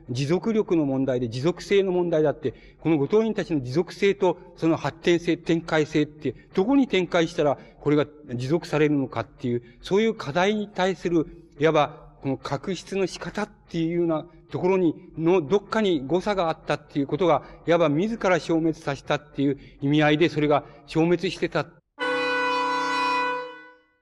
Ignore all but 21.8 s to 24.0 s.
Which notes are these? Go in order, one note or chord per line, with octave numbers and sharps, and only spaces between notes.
D#3 C#4 B4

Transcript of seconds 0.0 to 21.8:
持続力の問題で持続性の問題だって、このご当人たちの持続性とその発展性、展開性って、どこに展開したらこれが持続されるのかっていう、そういう課題に対する、いわばこの確執の仕方っていうようなところに、の、どっかに誤差があったっていうことが、いわば自ら消滅させたっていう意味合いで、それが消滅してた、